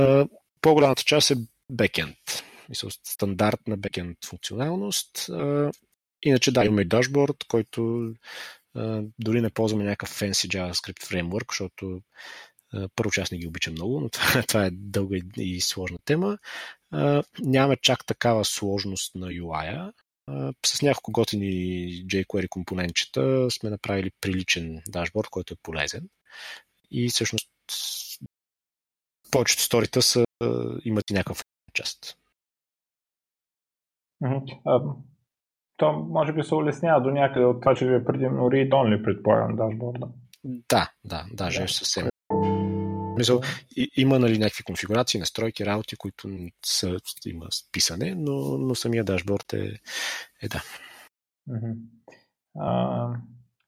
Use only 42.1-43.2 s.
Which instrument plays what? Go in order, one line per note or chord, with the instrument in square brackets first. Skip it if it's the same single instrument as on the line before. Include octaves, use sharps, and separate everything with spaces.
[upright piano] G2 E3 A4 A5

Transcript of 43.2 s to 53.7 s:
Мисъл, и, има нали, някакви конфигурации, настройки, работи, които са, има списане, но, но самия дашборд е, е да. А,